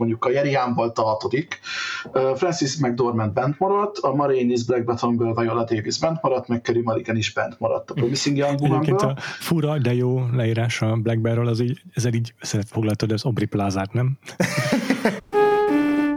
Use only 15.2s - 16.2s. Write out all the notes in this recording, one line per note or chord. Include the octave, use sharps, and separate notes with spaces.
G#4
D4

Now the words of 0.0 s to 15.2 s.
mondjuk a Jerián volt a hatodik. Uh, Francis McDormand bent maradt, a Marines Black Bottomből Viola Davis bent maradt, meg Kerry Mulligan is bent maradt a Promising Young Womanből. a fura, de jó leírás a Black Bear-ről, az így, ezzel így foglaltad az Aubrey Plázát, nem?